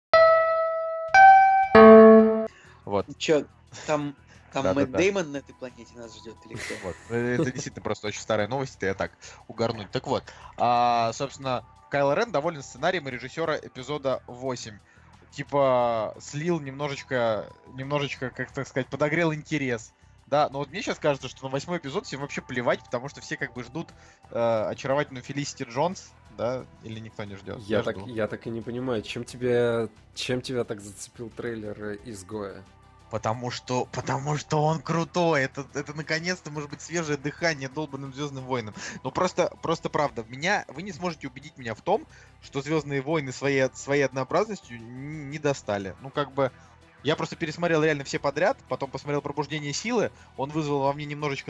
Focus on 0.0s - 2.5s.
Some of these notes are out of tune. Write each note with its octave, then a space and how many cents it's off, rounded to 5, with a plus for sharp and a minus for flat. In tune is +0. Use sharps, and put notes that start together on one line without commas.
E5 -20
G5 -25
A3 +10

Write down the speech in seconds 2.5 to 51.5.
Вот, Че, там, там Да-да-да. Мэтт Деймон на этой планете нас ждет или кто? вот. Э, Это действительно просто очень старая новость, это я так угорнуть. Так вот, а, собственно, Кайло Рен доволен сценарием и режиссера эпизода 8. Типа слил немножечко, немножечко, как так сказать, подогрел интерес. Да, но вот мне сейчас кажется, что на восьмой эпизод всем вообще плевать, потому что все как бы ждут э, очаровательную Фелисити Джонс, да, или никто не ждет. Я, так, жду. я так и не понимаю, чем тебе, чем тебя так зацепил трейлер изгоя? Потому что, потому что он крутой. Это, это наконец-то может быть свежее дыхание долбанным Звездным войнам. Но просто, просто правда, меня, вы не сможете убедить меня в том, что Звездные войны своей, своей однообразностью не достали. Ну, как бы, я просто пересмотрел реально все подряд, потом посмотрел Пробуждение силы, он вызвал во мне немножечко